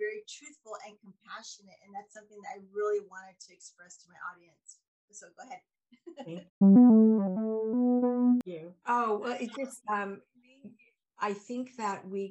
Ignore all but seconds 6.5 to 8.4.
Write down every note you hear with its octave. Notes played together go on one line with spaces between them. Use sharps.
G3
B3
A3
G3
F#3
A3
B3
B3